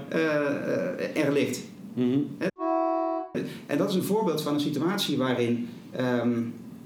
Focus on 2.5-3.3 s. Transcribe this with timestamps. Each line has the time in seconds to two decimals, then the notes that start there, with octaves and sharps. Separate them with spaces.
2.58 E4 F#4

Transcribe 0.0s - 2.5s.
eh, er ligt. Mhm.